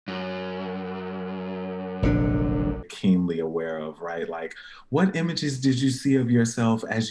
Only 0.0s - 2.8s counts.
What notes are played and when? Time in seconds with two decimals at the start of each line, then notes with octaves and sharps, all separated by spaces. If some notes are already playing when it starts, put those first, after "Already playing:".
0.08 F#2
2.03 F1 A#1 D3 D4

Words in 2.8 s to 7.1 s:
keenly aware of, right? Like, what images did you see of yourself as